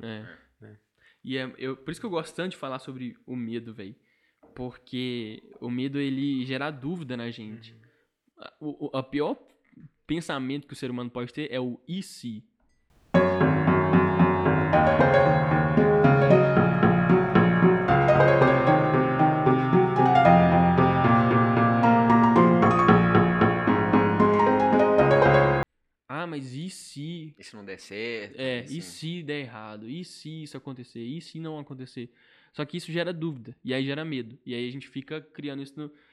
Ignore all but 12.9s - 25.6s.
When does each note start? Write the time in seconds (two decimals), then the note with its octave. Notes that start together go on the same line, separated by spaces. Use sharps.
13.14 F#2 C#5
13.41 G#1
13.67 F#2
13.93 F#2
14.19 F#2
14.46 G#1
14.73 D#2 D#5
14.87 C#5
14.99 C#3 C5
15.14 C#5
15.25 D#2
15.51 D#2
15.77 G#3
16.04 C#3
16.22 C#5
16.30 F#3 D#5
16.57 A#1
16.83 A#1
17.09 F#3
17.35 A#1
17.62 F#3
17.88 C#2 F5
18.08 D#5
18.15 C#2 C5
18.28 C#5
18.41 C3 C5
18.47 C#5
18.67 D#3 C#5
18.93 C3
19.19 D#3
19.46 C3
19.73 F#3
19.96 C3 G#5
20.05 F#5
20.15 F5
20.25 F2 D#5
20.52 F2
20.78 C3
21.04 A#2
21.31 A#2
21.56 A#2
21.83 A#3 A#5
22.09 A#2 A#5
22.23 A#5
22.36 F3 C6
22.62 A#1 C#6
22.71 D#6
22.79 C#6
22.88 A#1
23.15 A#1
23.41 A#1
23.67 G#2
23.93 G#2
24.20 G#3 C6
24.33 C6
24.39 A#5
24.46 C4
24.60 G#5
24.73 G#3
24.79 D#5
24.98 C#2 D#5
25.11 C#5
25.22 C#2 C5
25.34 C#5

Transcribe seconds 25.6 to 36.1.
Ah, mas e se... E se não der certo? É, assim. e se der errado? E se isso acontecer? E se não acontecer? Só que isso gera dúvida. E aí gera medo. E aí a gente fica criando isso no...